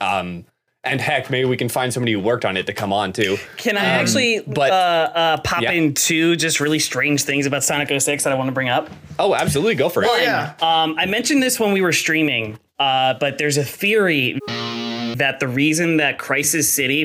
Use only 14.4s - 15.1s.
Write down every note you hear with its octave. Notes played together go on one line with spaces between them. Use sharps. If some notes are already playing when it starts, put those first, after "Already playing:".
Already playing: G#4
A#2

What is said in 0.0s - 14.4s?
Um, and heck, maybe we can find somebody who worked on it to come on too. Can I actually but- uh, uh, pop Yeah. in two just really strange things about Sonic 06 that I want to bring up? Oh, absolutely, go for it. Oh, yeah. Um, I mentioned this when we were streaming, uh, but there's a theory